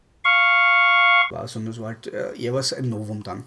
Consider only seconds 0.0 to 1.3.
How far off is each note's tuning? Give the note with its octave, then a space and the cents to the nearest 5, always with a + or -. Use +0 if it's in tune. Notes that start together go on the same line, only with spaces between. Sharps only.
F5 +0 C#6 +0